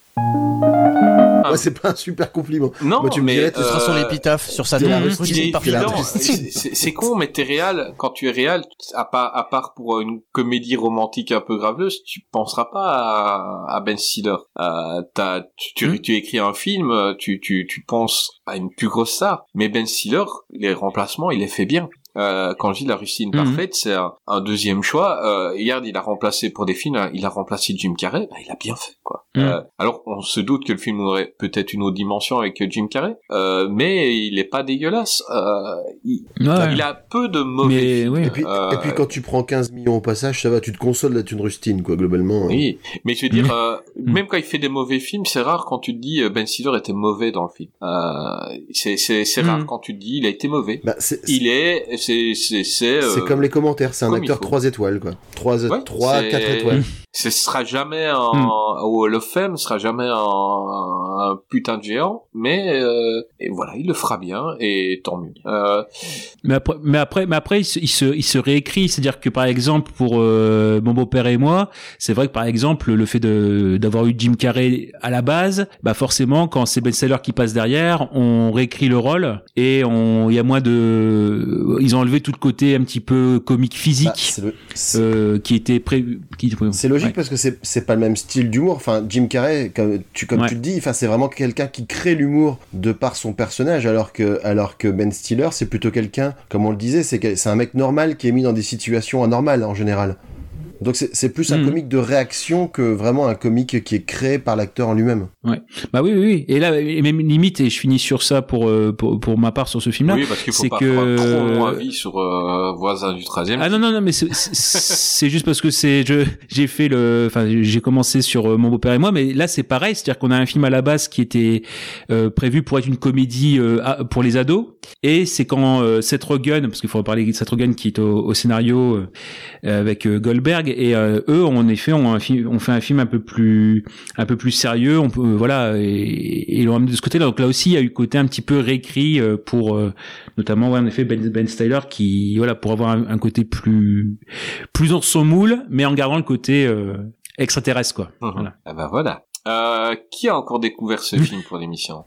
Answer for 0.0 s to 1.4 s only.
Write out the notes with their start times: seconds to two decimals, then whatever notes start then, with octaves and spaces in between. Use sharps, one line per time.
0.17 A#2 G#5
0.34 D4
0.51 A#2
0.62 D4 D#5
0.73 F5
0.85 D4 F#5
0.96 F#5
1.01 G#3 F5
1.07 D#5
1.18 B3 D#5